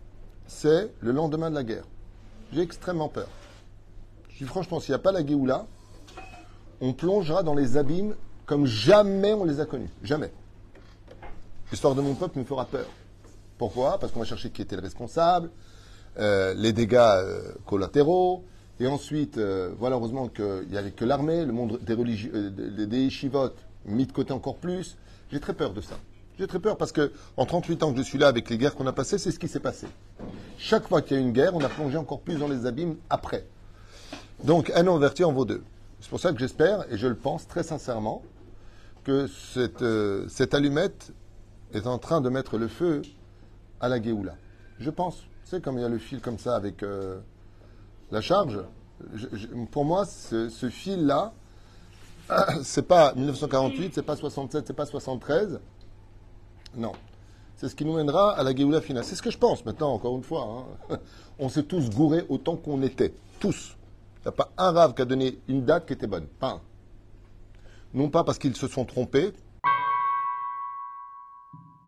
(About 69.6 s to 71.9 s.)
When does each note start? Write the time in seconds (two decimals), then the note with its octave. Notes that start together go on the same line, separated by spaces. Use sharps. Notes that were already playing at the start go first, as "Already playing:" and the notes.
69.64 B5 C#6 G6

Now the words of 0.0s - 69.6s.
c'est le lendemain de la guerre. J'ai extrêmement peur. Je dis franchement, s'il n'y a pas la Géoula, on plongera dans les abîmes comme jamais on les a connus. Jamais. L'histoire de mon peuple me fera peur. Pourquoi? Parce qu'on va chercher qui était le responsable, euh, les dégâts euh, collatéraux, et ensuite, euh, voilà, heureusement qu'il n'y avait que l'armée, le monde des religieux, des, mis de côté encore plus. J'ai très peur de ça. J'ai très peur parce que en 38 ans que je suis là avec les guerres qu'on a passées, c'est ce qui s'est passé. Chaque fois qu'il y a une guerre, on a plongé encore plus dans les abîmes après. Donc, un an vertu en vaut deux. C'est pour ça que j'espère, et je le pense très sincèrement, que cette, euh, cette allumette est en train de mettre le feu à la Géoula. Je pense. Sais, comme il y a le fil comme ça avec euh, la charge, pour moi, ce, ce fil-là, c'est pas 1948, c'est pas 67, c'est pas 73. Non. C'est ce qui nous mènera à la Géoula finale. C'est ce que je pense maintenant, encore une fois. hein. On s'est tous gourés autant qu'on était. Tous. Il n'y a pas un rave qui a donné une date qui était bonne. Pas un. Non pas parce qu'ils se sont trompés,